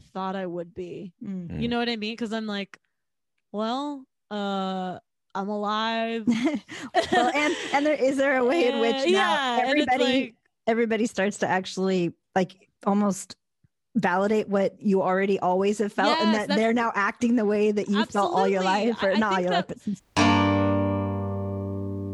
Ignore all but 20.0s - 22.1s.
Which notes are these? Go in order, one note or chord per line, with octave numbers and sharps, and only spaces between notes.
G2 A#3 D4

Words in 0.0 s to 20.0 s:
thought i would be. Mm. you know what i mean? Because i'm like well uh i'm alive. Well, and and there is there a way in which now yeah, everybody like- everybody starts to actually like almost validate what you already always have felt and that they're now acting the way that you felt all your life or I- I not all think your life but since